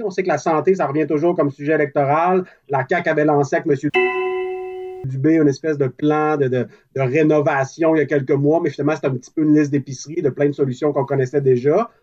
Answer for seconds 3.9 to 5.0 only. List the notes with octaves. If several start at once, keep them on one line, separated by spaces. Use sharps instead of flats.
F#4 F#5 C7 E7 F#7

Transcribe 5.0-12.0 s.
Dubé une espèce de plan de, de, de rénovation il y a quelques mois, mais finalement, c'est un petit peu une liste d'épicerie de plein de solutions qu'on connaissait déjà.